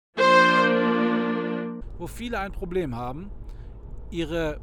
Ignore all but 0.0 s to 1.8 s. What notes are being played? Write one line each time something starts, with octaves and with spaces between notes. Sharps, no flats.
F3 A#3 D4 C5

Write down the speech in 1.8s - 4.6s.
wo viele ein Problem haben, ihre